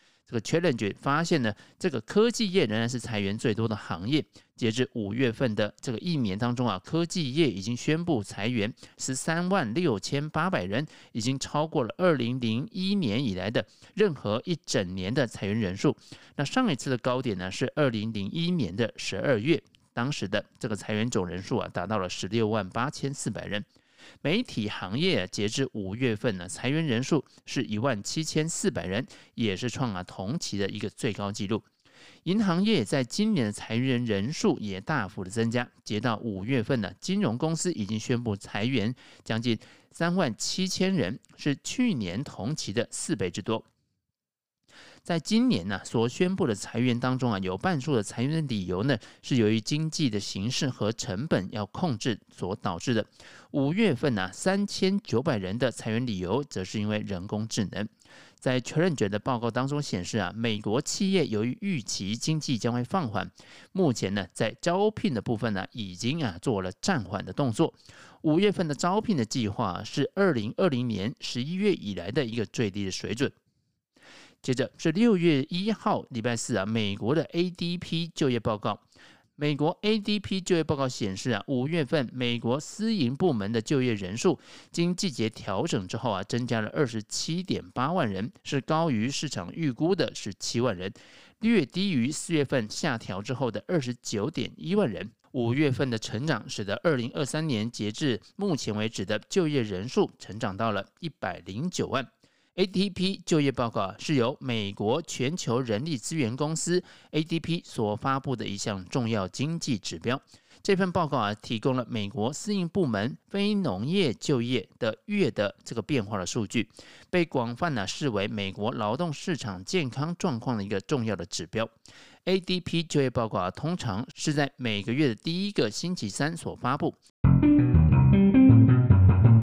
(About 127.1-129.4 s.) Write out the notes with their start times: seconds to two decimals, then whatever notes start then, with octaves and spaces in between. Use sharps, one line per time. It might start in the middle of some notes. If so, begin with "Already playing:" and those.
127.24 F1
127.43 D4
127.58 B2
127.74 D#2
127.91 C2
128.13 G3
128.34 C4
128.49 A2
128.68 B2
128.90 F#2
129.09 F#2
129.24 A2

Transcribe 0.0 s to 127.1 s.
这个 Challenge 发现呢，这个科技业仍然是裁员最多的行业。截至五月份的这个一年当中啊，科技业已经宣布裁员十三万六千八百人，已经超过了二零零一年以来的任何一整年的裁员人数。那上一次的高点呢，是二零零一年的十二月，当时的这个裁员总人数啊，达到了十六万八千四百人。媒体行业截至五月份呢，裁员人数是一万七千四百人，也是创了同期的一个最高纪录。银行业在今年的裁员人数也大幅的增加，截到五月份呢，金融公司已经宣布裁员将近三万七千人，是去年同期的四倍之多。在今年呢，所宣布的裁员当中啊，有半数的裁员的理由呢，是由于经济的形势和成本要控制所导致的。五月份呢，三千九百人的裁员理由，则是因为人工智能。在 Challenger 的报告当中显示啊，美国企业由于预期经济将会放缓，目前呢，在招聘的部分呢，已经啊做了暂缓的动作。五月份的招聘的计划是二零二零年十一月以来的一个最低的水准。接着是六月一号，礼拜四啊，美国的 ADP 就业报告。美国 ADP 就业报告显示啊，五月份美国私营部门的就业人数 经季节调整之后啊，增加了二十七点八万人，是高于市场预估的十七万人，略低于四月份下调之后的二十九点一万人。五月份的成长使得二零二三年截至目前为止的就业人数成长到了一百零九万。ADP 就业报告是由美国全球人力资源公司 ADP 所发布的一项重要经济指标。这份报告啊，提供了美国私营部门非农业就业的月的这个变化的数据，被广泛呢视为美国劳动市场健康状况的一个重要的指标。ADP 就业报告啊，通常是在每个月的第一个星期三所发布，